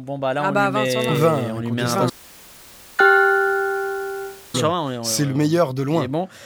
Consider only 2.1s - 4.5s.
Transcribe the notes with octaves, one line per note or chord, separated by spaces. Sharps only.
G4 G5 F6 F#6 A6